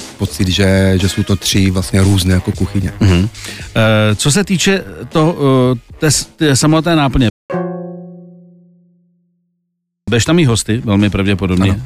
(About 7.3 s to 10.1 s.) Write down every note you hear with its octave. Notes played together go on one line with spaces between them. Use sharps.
F3 F#4 C5 C#5